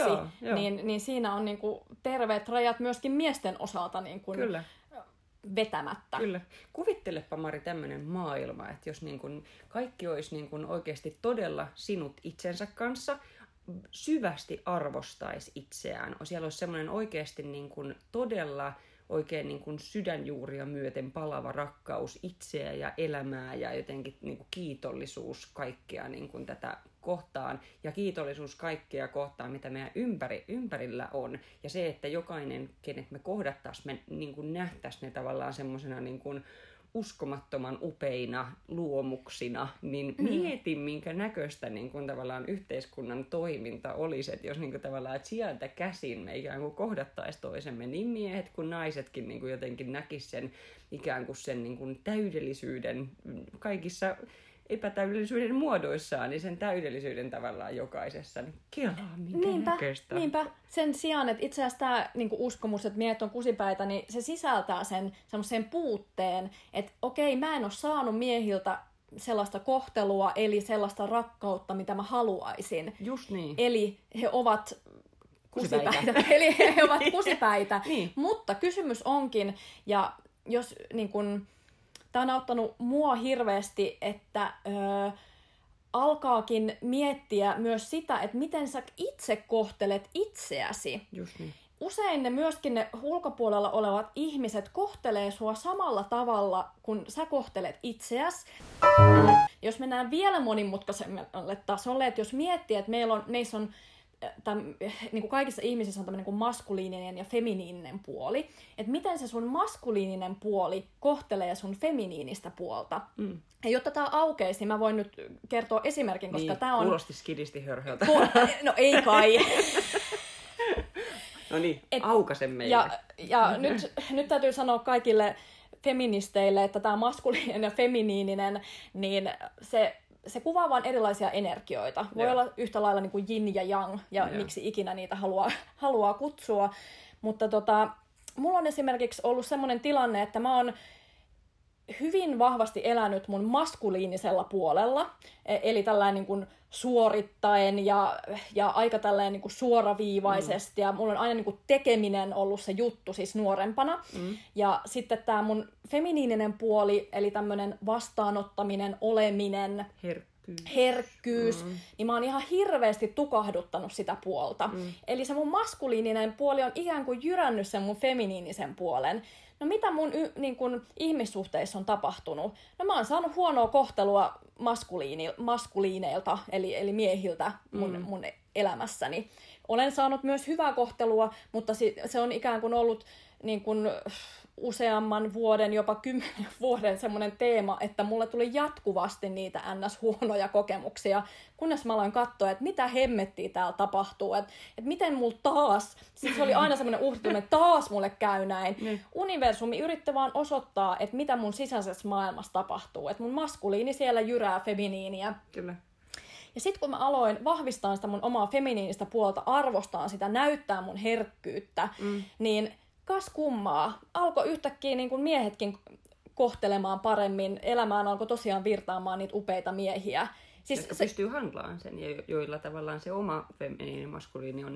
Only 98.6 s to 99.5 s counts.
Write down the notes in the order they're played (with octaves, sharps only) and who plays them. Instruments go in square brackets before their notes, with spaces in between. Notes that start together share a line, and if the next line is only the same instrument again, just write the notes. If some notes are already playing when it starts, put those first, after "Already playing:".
[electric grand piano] D5 B5 E6
[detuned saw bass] G#2
[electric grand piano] D3
G#5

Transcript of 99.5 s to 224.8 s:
Jos mennään vielä monimutkaisemmalle tasolle, että jos miettii, että meillä on, meissä on täm, niin kuin kaikissa ihmisissä on tämmöinen niin kuin maskuliininen ja feminiininen puoli. Että miten se sun maskuliininen puoli kohtelee sun feminiinistä puolta. Mm. Ja jotta tämä aukeisi, niin mä voin nyt kertoa esimerkin, koska niin, tämä on... Kuulosti skidisti hörhöltä. No ei kai. No niin, Et- aukaise meille. Ja, ja nyt, nyt täytyy sanoa kaikille feministeille, että tämä maskuliininen ja feminiininen, niin se, se kuvaa vain erilaisia energioita. Voi Joo. olla yhtä lailla niin kuin yin ja yang, ja Joo. miksi ikinä niitä haluaa, haluaa kutsua. Mutta tota, mulla on esimerkiksi ollut sellainen tilanne, että mä oon hyvin vahvasti elänyt mun maskuliinisella puolella, e- eli tällainen niin kuin suorittaen ja, ja aika tällainen niin kuin suoraviivaisesti, ja mulla on aina niin kuin tekeminen ollut se juttu siis nuorempana. Mm. Ja sitten tämä mun feminiininen puoli, eli tämmöinen vastaanottaminen, oleminen, Herkkyys. herkkyys, mm. niin mä oon ihan hirveästi tukahduttanut sitä puolta. Mm. Eli se mun maskuliininen puoli on ikään kuin jyrännyt sen mun feminiinisen puolen. No mitä mun y- niin kun, ihmissuhteissa on tapahtunut? No mä oon saanut huonoa kohtelua maskuliini, maskuliineilta, eli, eli miehiltä mun, mm. mun elämässäni. Olen saanut myös hyvää kohtelua, mutta se on ikään kuin ollut niin kuin, useamman vuoden, jopa kymmenen vuoden semmoinen teema, että mulle tuli jatkuvasti niitä ns-huonoja kokemuksia, kunnes mä aloin katsoa, että mitä hemmettiä täällä tapahtuu, että, että miten mulla taas, siis se oli aina semmoinen että taas mulle käy näin. Niin. Universumi yritti vaan osoittaa, että mitä mun sisäisessä maailmassa tapahtuu, että mun maskuliini siellä jyrää feminiiniä, Kyllä. ja sitten kun mä aloin vahvistaa sitä mun omaa feminiinistä puolta, arvostaa sitä, näyttää mun herkkyyttä, mm. niin kas kummaa, alkoi yhtäkkiä niin kuin miehetkin kohtelemaan paremmin, elämään alkoi tosiaan virtaamaan niitä upeita miehiä. Siis Jotka se, pystyy handlaamaan sen ja jo- joilla tavallaan se oma feminiini maskuliini on